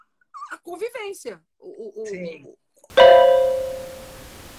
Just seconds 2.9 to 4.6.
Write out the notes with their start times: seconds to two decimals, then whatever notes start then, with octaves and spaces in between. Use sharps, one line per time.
2.97 C5 C#5 E5 F5 B5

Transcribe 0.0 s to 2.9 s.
a convivência. O, o,